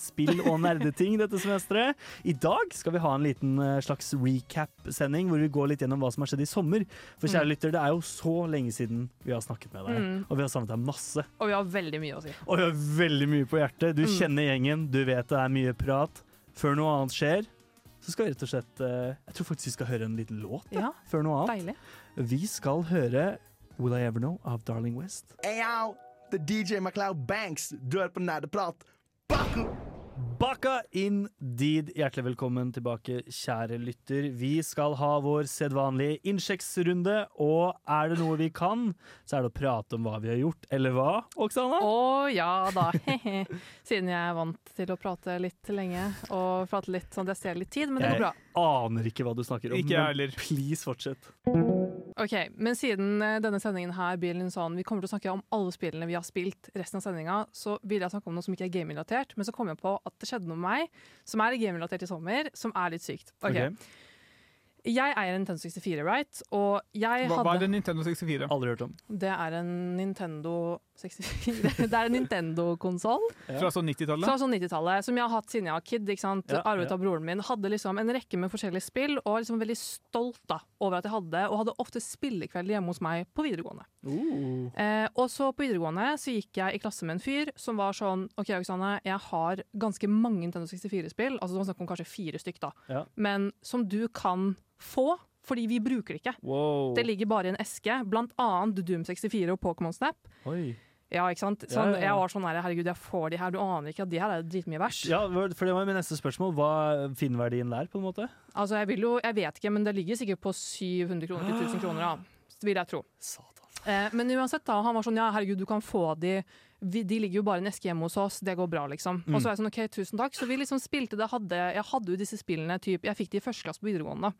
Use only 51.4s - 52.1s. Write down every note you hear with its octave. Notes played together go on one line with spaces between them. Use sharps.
B3
E3
A#3
F#3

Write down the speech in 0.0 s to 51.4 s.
spill og nerdeting dette semesteret. I dag skal vi ha en liten eh, slags recap-sending hvor vi går litt gjennom hva som har skjedd i sommer. For kjære lytter, det er jo så lenge siden vi har snakket med deg, Mm. og vi har savnet deg masse. Og vi har veldig mye å si. Og vi har veldig mye på hjertet. Du Mm. kjenner gjengen, du vet det er mye prat. Før noe annet skjer, så skal vi rett og slett eh, Jeg tror faktisk vi skal høre en liten låt Ja, før noe annet. deilig. Vi skal høre Will I Ever Know av Darling West. Hey yo, er DJ MacLeod Banks. Du er på Nerdeprat. Baku! Baka indeed. Hjertelig velkommen tilbake, kjære lytter. Vi skal ha vår sedvanlige innsjekksrunde, og er det noe vi kan, så er det å prate om hva vi har gjort. Eller hva, Oksana? Å ja da. Siden jeg er vant til å prate litt lenge og prate litt sånn at jeg stjeler litt tid, men det går bra. Jeg aner ikke hva du snakker om. Ikke men. Please, fortsett.